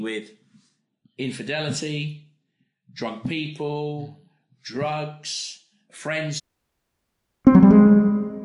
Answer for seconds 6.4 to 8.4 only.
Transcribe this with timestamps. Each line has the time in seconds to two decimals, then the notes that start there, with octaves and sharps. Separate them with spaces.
7.47 C4
7.55 F#3
7.63 G3
7.70 G#3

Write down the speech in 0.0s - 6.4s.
with infidelity, drunk people, drugs, friends